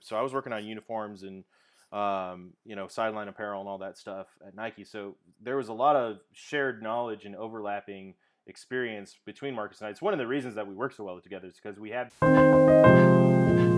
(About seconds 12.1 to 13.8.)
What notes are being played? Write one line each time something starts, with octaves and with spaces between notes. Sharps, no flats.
D#3 C4 C5
C5
C5
D#5
C3 F3 G#3 C4 C5
A#2 F3 G#3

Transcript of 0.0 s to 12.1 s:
So I was working on uniforms and um, you know sideline apparel and all that stuff at Nike. So there was a lot of shared knowledge and overlapping experience between Marcus and I. It's one of the reasons that we work so well together is because we have